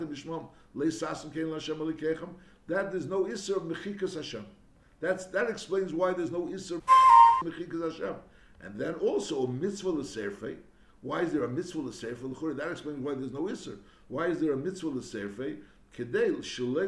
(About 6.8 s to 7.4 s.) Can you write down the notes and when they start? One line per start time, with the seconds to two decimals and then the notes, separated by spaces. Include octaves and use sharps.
6.89 C6
7.09 A#5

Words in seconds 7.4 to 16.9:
Mechikas Hashem. And then also a mitzvah l'serfei. Why is there a mitzvah l'serfei? That explains why there's no Isser. Why is there a mitzvah l'serfei? Kedei shalei